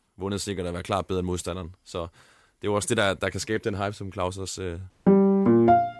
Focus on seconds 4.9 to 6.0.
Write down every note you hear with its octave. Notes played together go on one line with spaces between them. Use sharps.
G3
A#2
F5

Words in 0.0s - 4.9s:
vundet sikkert at være klart bedre end modstanderen. Så det er jo også det, der, der kan skabe den hype, som Claus også øh,